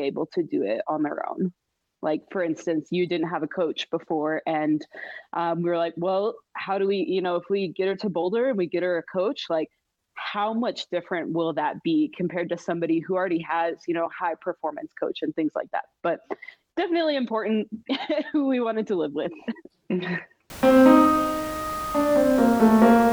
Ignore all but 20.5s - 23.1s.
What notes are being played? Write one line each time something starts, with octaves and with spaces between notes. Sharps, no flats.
C4
D#4
D4
C4
A#3
A3
A#3